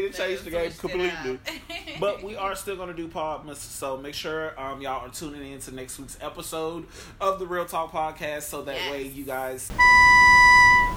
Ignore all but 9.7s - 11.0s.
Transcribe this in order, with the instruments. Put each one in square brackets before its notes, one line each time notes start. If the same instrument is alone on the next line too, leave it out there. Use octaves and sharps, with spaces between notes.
[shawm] B5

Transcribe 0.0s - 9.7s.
done changed the game completely. but we are still gonna do Podmas. So make sure um, y'all are tuning in to next week's episode of the Real Talk podcast, so that Yes. way you guys